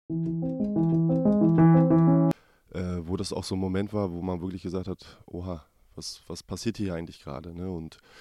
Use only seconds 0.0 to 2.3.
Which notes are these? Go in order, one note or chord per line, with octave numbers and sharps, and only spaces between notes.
E3
E3
C4
G#3
E3
E3
C4
G#3
E3
E3
C4
E3
C#4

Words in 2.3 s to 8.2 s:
Äh, wo das auch so ein Moment war, wo man wirklich gesagt hat, oha, was, was passiert hier eigentlich gerade? Ne? Und